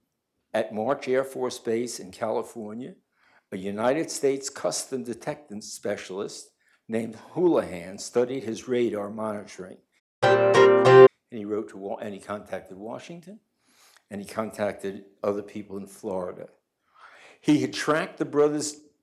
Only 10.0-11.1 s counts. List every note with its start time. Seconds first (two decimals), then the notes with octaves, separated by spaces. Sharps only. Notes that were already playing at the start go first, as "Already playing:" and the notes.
10.23 A#2 G3 C4 G4
10.54 A#2 G3 C4 F4 A#4
10.85 C3 F3 C4 F4 G4